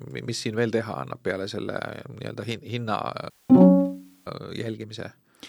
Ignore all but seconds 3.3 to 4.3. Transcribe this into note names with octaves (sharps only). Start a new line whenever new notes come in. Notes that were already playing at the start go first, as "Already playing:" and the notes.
C4
F#3
C#4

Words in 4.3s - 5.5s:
jälgimise